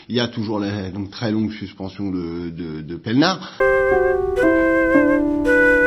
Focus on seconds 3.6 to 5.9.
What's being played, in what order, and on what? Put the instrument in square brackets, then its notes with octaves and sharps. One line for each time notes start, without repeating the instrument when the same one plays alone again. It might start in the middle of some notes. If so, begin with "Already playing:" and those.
Already playing: [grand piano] G4 [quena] C5
[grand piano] F#4
[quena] B4
[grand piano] E4 [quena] C5
[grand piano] D4
[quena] B4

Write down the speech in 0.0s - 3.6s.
Il y a toujours la donc très longue suspension de, de, de Pelnard.